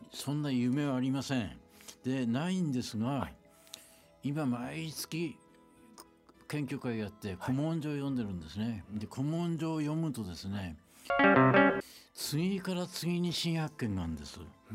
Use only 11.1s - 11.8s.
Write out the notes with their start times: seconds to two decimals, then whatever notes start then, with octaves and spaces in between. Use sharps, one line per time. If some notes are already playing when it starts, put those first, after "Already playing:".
Already playing: C#5 F5
11.19 G3 C#4
11.36 C3
11.54 G3 C#4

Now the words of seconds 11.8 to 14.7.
次から次に新発見があるんです。